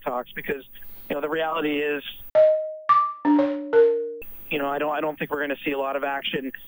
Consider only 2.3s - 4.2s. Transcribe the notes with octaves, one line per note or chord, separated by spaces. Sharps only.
D#5
D6
D4
C#5
A#4